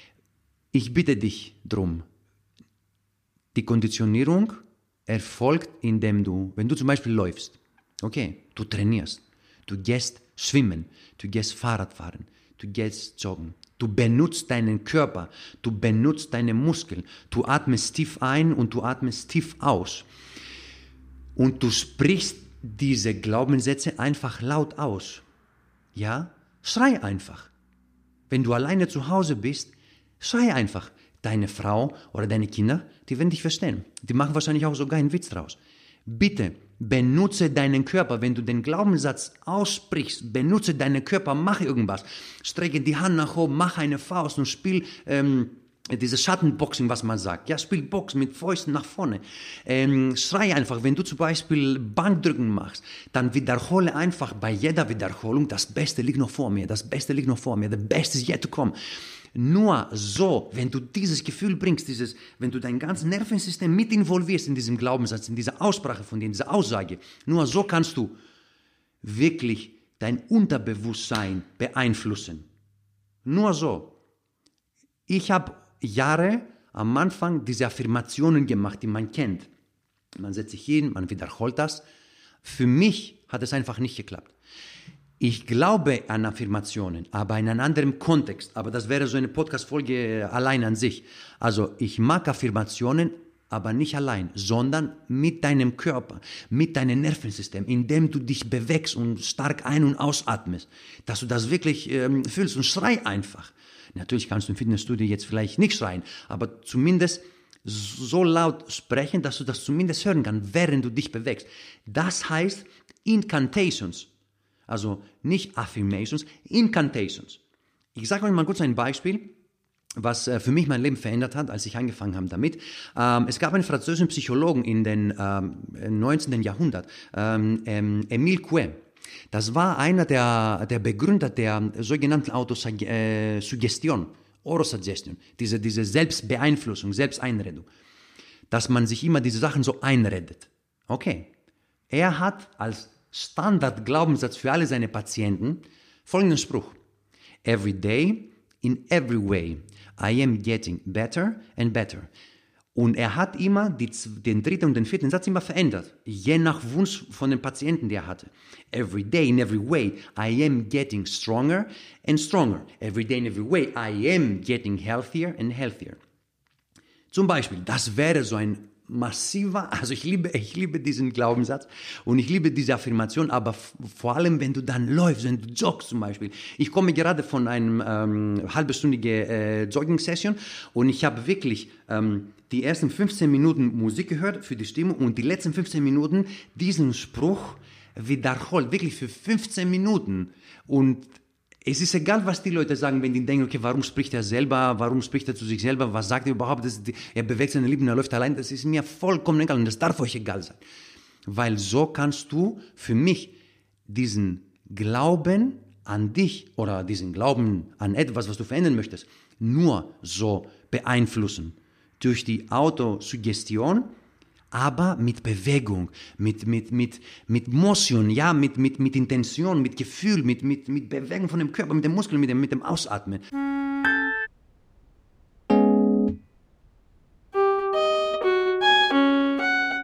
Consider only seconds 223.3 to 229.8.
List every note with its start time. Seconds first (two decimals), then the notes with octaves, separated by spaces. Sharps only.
223.32 C#4
223.85 A4 G6
225.50 G#3 B3 C#4 G#4
227.34 G4
227.75 D#5
228.23 F#4
228.62 G#5
228.93 C#4
229.40 F#5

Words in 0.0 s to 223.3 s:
Ich bitte dich drum. Die Konditionierung erfolgt, indem du, wenn du zum Beispiel läufst, okay, du trainierst, du gehst schwimmen, du gehst Fahrradfahren, du gehst joggen, du benutzt deinen Körper, du benutzt deine Muskeln, du atmest tief ein und du atmest tief aus und du sprichst diese Glaubenssätze einfach laut aus. Ja? Schrei einfach. Wenn du alleine zu Hause bist, schrei einfach. Deine Frau oder deine Kinder, die werden dich verstehen. Die machen wahrscheinlich auch sogar einen Witz draus. Bitte benutze deinen Körper. Wenn du den Glaubenssatz aussprichst, benutze deinen Körper, mach irgendwas. Strecke die Hand nach oben, mach eine Faust und spiel ähm, dieses Schattenboxing, was man sagt. Ja, spiel Box mit Fäusten nach vorne. Ähm, schrei einfach, wenn du zum Beispiel Bankdrücken machst, dann wiederhole einfach bei jeder Wiederholung, das Beste liegt noch vor mir, das Beste liegt noch vor mir, the best is yet to come. Nur so, wenn du dieses Gefühl bringst, dieses, wenn du dein ganzes Nervensystem mit involvierst in diesem Glaubenssatz, in dieser Aussprache von dir, in dieser Aussage, nur so kannst du wirklich dein Unterbewusstsein beeinflussen. Nur so. Ich habe Jahre am Anfang diese Affirmationen gemacht, die man kennt. Man setzt sich hin, man wiederholt das. Für mich hat es einfach nicht geklappt. Ich glaube an Affirmationen, aber in einem anderen Kontext. Aber das wäre so eine Podcast-Folge allein an sich. Also ich mag Affirmationen, aber nicht allein, sondern mit deinem Körper, mit deinem Nervensystem, indem du dich bewegst und stark ein- und ausatmest, dass du das wirklich ähm, fühlst und schrei einfach. Natürlich kannst du im Fitnessstudio jetzt vielleicht nicht schreien, aber zumindest so laut sprechen, dass du das zumindest hören kannst, während du dich bewegst. Das heißt Incantations, also nicht Affirmations, Incantations. Ich sage euch mal kurz ein Beispiel was äh, für mich mein Leben verändert hat, als ich angefangen habe damit. Ähm, es gab einen französischen Psychologen in den ähm, 19. Jahrhundert, ähm, Emile Coué. Das war einer der, der Begründer der sogenannten Autosuggestion, Orosuggestion, diese, diese Selbstbeeinflussung, Selbsteinredung, dass man sich immer diese Sachen so einredet. Okay. Er hat als Standardglaubenssatz für alle seine Patienten folgenden Spruch. Every day, in every way, I am getting better and better. Und er hat immer die, den dritten und den vierten Satz immer verändert, je nach Wunsch von den Patienten, die er hatte. Every day, in every way, I am getting stronger and stronger. Every day, in every way, I am getting healthier and healthier. Zum Beispiel, das wäre so ein massiver, also ich liebe, ich liebe diesen Glaubenssatz und ich liebe diese Affirmation, aber vor allem, wenn du dann läufst, wenn du joggst zum Beispiel. Ich komme gerade von einem ähm, halbstündigen äh, Jogging-Session und ich habe wirklich ähm, die ersten 15 Minuten Musik gehört für die Stimmung und die letzten 15 Minuten diesen Spruch wiederholt, wirklich für 15 Minuten und es ist egal, was die Leute sagen, wenn die denken, okay, warum spricht er selber, warum spricht er zu sich selber, was sagt er überhaupt, das, er bewegt seine Lippen, er läuft allein, das ist mir vollkommen egal und das darf euch egal sein. Weil so kannst du für mich diesen Glauben an dich oder diesen Glauben an etwas, was du verändern möchtest, nur so beeinflussen. Durch die Autosuggestion aber mit Bewegung, mit, mit, mit, mit Motion, ja, mit, mit, mit Intention, mit Gefühl, mit, mit, mit Bewegung von dem Körper, mit dem Muskel, mit dem, mit dem Ausatmen.